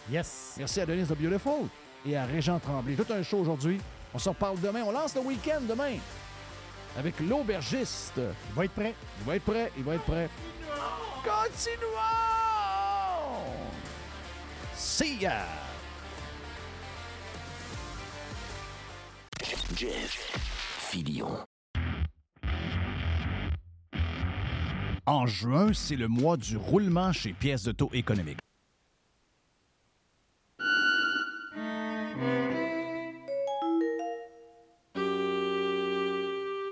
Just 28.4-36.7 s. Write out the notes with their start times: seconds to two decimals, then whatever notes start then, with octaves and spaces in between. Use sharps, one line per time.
30.62 F6 F#6
31.55 A3 D#4
32.17 C3 B3
32.53 E4
33.28 C#5
33.47 G#5
33.62 E4
33.81 A#4
33.99 F5
34.95 F#2 G4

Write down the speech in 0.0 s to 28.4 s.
Yes. Merci à Denise The Beautiful et à Régent Tremblay. Tout un show aujourd'hui. On se reparle demain. On lance le week-end demain avec l'aubergiste. Il va être prêt. Il va être prêt. Il va être prêt. Continuons! See ya! En juin, c'est le mois du roulement chez Pièces d'auto économique.